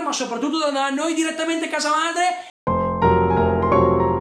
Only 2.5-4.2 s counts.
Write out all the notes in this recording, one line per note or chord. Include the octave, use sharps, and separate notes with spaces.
F1 C5 C6
F2 C3 F#3 A#4 A#5
G#5
F1 A#4 A#5
C6
F2 C3 F#3 C#5 C#6
A#5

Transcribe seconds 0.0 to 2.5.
ma soprattutto da noi direttamente casa madre,